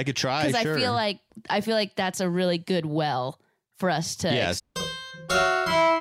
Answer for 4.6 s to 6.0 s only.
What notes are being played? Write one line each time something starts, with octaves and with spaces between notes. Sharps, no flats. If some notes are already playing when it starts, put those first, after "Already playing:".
C5
F#4 C#5 E5 F5
E4 C6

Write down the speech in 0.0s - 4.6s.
I could try. Because Sure. I feel like I feel like that's a really good well for us to Yes.